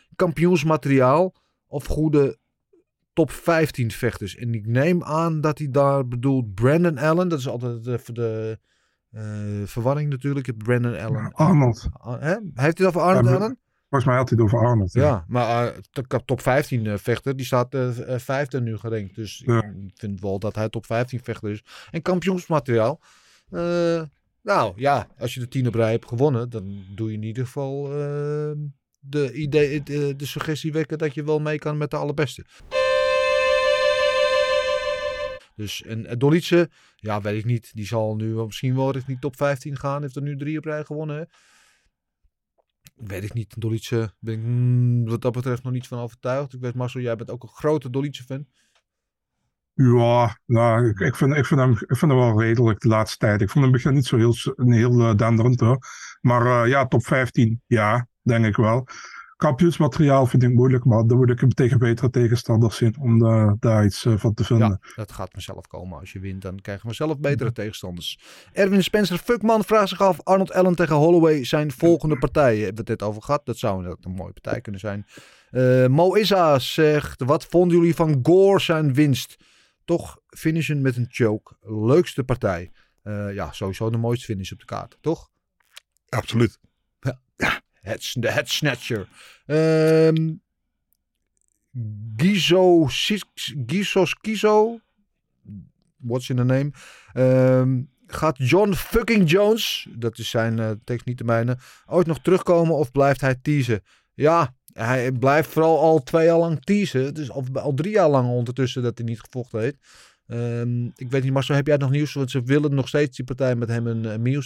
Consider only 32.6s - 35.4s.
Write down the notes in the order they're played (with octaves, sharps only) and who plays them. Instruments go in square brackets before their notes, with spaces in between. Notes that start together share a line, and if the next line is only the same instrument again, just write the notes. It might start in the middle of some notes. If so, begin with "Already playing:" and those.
[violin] C5 D5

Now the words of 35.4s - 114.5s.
Dus en uh, ja, weet ik niet. Die zal nu misschien wel richting top 15 gaan. Heeft er nu drie op rij gewonnen. Hè? Weet ik niet. Dolice ik mm, wat dat betreft nog niet van overtuigd. Ik weet Marcel, jij bent ook een grote Dolice fan. Ja, nou, ik, vind, ik, vind hem, ik vind hem wel redelijk de laatste tijd. Ik vond hem begin niet zo heel, heel uh, denderend hoor. Maar uh, ja, top 15, ja, denk ik wel. Kampioensmateriaal vind ik moeilijk, maar dan moet ik hem tegen betere tegenstanders zien om uh, daar iets uh, van te vinden. Ja, dat gaat vanzelf komen. Als je wint, dan krijgen we zelf betere tegenstanders. Erwin Spencer Fuckman vraagt zich af: Arnold Allen tegen Holloway zijn volgende partijen. Hebben we het net over gehad? Dat zou een, een mooie partij kunnen zijn. Uh, Mo Issa zegt: Wat vonden jullie van Gore zijn winst? Toch finishen met een choke. Leukste partij. Uh, ja, sowieso de mooiste finish op de kaart, toch? Absoluut. Ja. ja. Het, de head snatcher. Um, Gizo, Gizo Skizo. What's in the name? Um, gaat John fucking Jones, dat is zijn uh, tekst niet de mijne, ooit nog terugkomen of blijft hij teasen? Ja, hij blijft vooral al twee jaar lang teasen. Dus al, al drie jaar lang ondertussen dat hij niet gevochten heeft. Um, ik weet niet, Marcel, heb jij nog nieuws? Want ze willen nog steeds die partij met hem een,